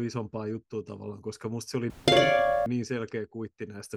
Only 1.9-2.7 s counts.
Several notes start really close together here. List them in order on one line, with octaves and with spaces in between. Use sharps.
F5 C#5 D5